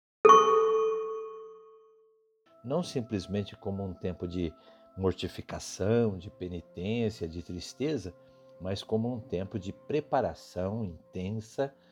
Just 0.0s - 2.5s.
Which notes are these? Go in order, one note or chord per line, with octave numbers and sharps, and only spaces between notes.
A4 C#6